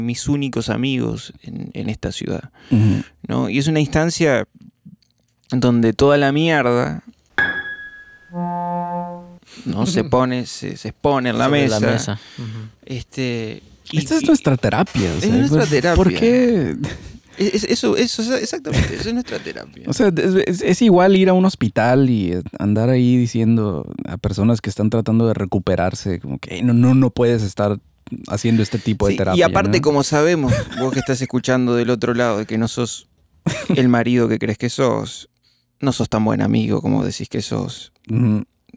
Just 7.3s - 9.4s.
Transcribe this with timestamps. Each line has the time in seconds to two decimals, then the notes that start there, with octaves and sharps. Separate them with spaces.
7.38 G#6
8.32 F3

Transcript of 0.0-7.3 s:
mis únicos amigos en, en esta ciudad. ¿no? Y es una instancia donde toda la mierda